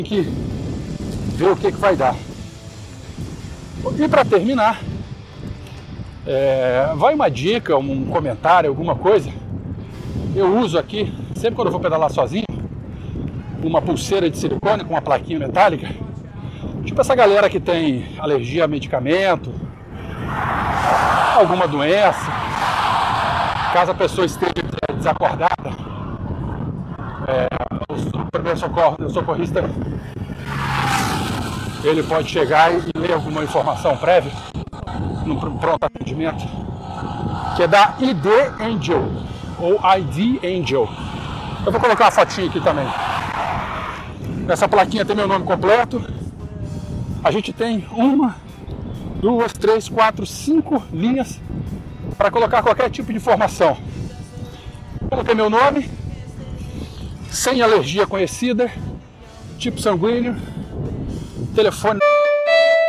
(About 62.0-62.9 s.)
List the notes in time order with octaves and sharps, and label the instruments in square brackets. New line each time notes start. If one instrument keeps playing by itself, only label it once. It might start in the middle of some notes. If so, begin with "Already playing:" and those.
Already playing: [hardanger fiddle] D5
E5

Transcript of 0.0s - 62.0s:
que ver o que, que vai dar. E para terminar, é, vai uma dica, um comentário, alguma coisa. Eu uso aqui, sempre quando eu vou pedalar sozinho, uma pulseira de silicone com uma plaquinha metálica. Tipo essa galera que tem alergia a medicamento, alguma doença, caso a pessoa esteja desacordada, é, o primeiro socorro, o socorrista, ele pode chegar e ler alguma informação prévia no pronto atendimento, que é da ID Angel ou ID Angel. Eu vou colocar a fotinha aqui também. Nessa plaquinha tem meu nome completo. A gente tem uma, duas, três, quatro, cinco linhas para colocar qualquer tipo de informação. Coloquei meu nome, sem alergia conhecida, tipo sanguíneo, telefone